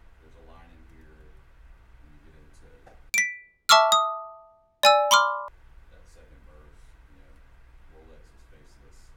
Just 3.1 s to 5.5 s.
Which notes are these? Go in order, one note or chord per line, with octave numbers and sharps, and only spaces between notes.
B6 D7
E5 A5 C#6 D6 E6 F6
D#6
D5 G#5 E6
B5 C6 D6 F6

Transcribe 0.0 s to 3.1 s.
there's a line in here, when you get into